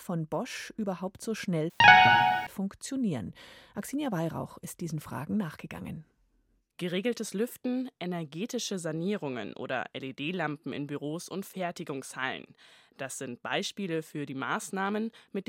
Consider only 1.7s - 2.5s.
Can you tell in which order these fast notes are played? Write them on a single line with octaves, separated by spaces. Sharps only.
A#5 G#5 F#5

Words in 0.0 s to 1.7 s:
von Bosch überhaupt so schnell